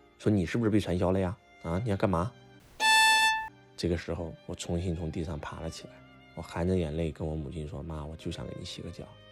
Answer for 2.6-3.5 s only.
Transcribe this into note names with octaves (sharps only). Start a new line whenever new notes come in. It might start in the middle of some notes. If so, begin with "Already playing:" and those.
A5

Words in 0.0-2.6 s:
说你是不是被传销了呀？啊，你要干嘛？